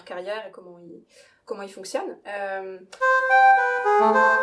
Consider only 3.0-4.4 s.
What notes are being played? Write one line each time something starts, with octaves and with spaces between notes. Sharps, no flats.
C5
G5
B4
G#4
A3
C5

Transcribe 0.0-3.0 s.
carrière et comment ils, comment ils fonctionnent. Euh,